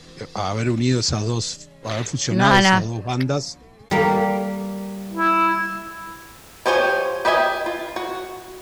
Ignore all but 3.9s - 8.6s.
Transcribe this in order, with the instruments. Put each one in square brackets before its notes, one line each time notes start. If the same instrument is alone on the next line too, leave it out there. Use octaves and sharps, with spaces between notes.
[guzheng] G3 A#3
[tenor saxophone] E4
[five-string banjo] F3 G4 C5 C#5 G#5
G4 B4 D#5 E5 G#5
F4
F#4